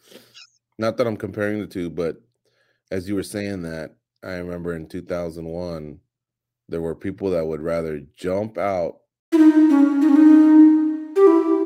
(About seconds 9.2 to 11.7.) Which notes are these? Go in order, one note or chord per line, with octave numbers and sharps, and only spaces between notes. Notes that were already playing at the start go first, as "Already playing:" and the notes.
E4
D#4
C#4
D#4
C#4
D#4
G4
E4